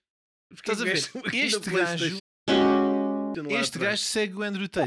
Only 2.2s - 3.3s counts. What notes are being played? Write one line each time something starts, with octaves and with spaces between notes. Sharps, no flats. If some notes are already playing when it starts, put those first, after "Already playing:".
G#3 C#4 F#4 G4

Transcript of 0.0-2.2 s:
Estás a ver? Este gajo,